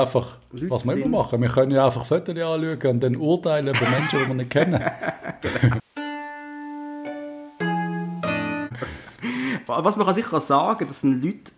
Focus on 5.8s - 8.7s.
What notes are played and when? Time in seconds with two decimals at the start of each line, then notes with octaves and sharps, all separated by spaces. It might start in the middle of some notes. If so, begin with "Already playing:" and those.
5.97 D4
7.05 D5 F#5
7.60 F3 E4 G#4
8.23 F2 A2 D4 D5 D#5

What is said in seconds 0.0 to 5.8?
einfach, Leute was wir immer machen, wir können ja einfach Fotos anschauen und dann urteilen über Menschen, die wir nicht kennen.